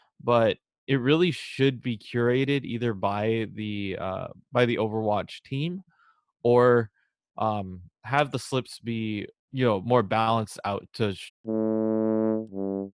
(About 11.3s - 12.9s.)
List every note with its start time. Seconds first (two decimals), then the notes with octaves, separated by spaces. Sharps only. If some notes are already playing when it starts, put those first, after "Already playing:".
11.47 A2
12.51 G2